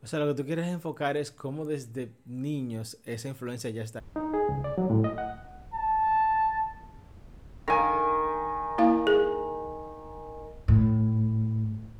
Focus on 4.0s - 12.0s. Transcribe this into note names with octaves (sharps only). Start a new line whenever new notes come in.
D#4
G#4
C#2
D5
F#3
A2
D#5
F#5
A5
D#3 G#5
A#3 E4 F5
G#4
A2